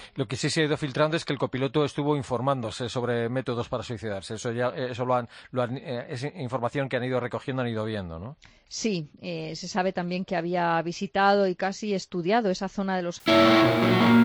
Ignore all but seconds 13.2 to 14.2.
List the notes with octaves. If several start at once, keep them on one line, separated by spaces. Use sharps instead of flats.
A#3 E4
A#2
A#2
F#3
A#3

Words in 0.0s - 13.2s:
Lo que sí se ha ido filtrando es que el copiloto estuvo informándose sobre métodos para suicidarse. Eso ya, eso lo han, eh, es información que han ido recogiendo, han ido viendo, ¿no? Sí, eh, se sabe también que había visitado y casi estudiado esa zona de los